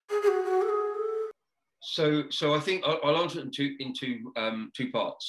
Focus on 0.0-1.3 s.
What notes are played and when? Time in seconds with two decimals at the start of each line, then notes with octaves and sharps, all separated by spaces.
0.10 G#4
0.22 G#4
0.28 F#4
0.44 F#4
0.62 A4
0.69 G#4
0.94 A4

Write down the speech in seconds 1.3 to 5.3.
So, so I think I'll, I'll answer it in two, in two, um, two parts.